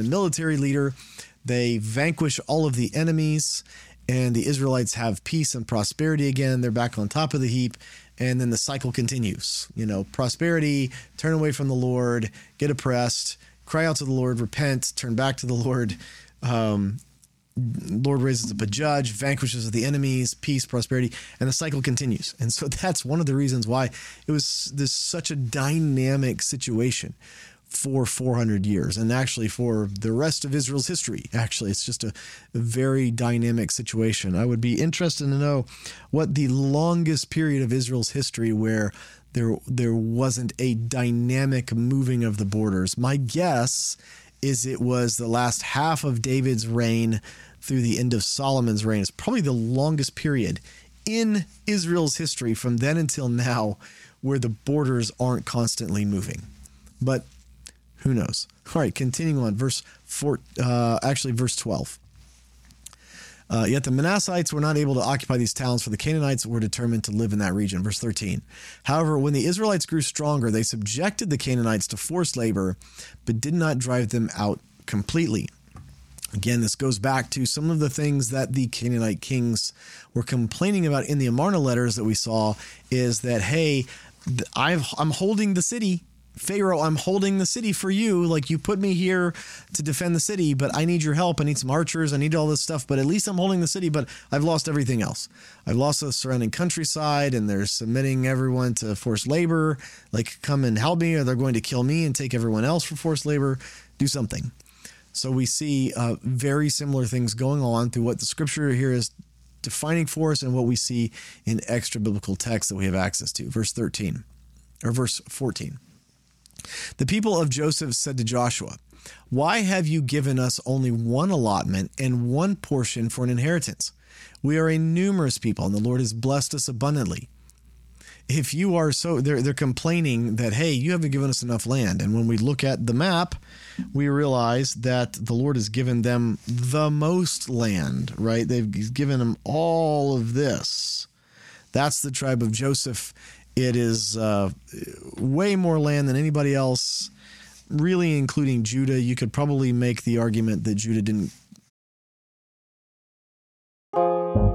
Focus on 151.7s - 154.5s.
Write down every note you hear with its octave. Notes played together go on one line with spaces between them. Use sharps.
F3 G#4
G1 G#2